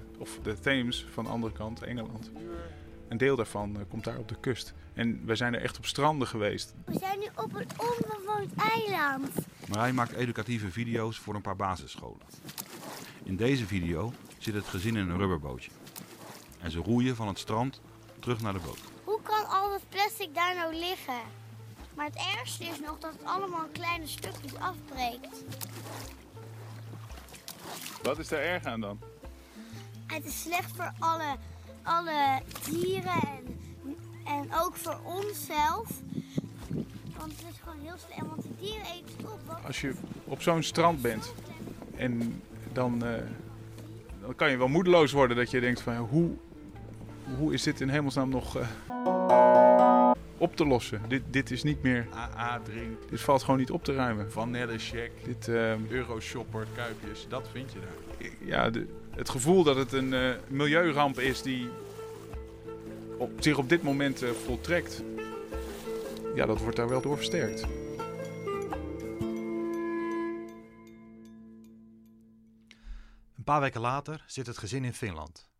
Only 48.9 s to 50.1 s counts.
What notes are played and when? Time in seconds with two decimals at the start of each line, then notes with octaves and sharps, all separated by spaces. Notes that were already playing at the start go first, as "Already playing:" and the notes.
Already playing: B3
49.06 F#3
49.29 B2
49.55 B2
49.79 B3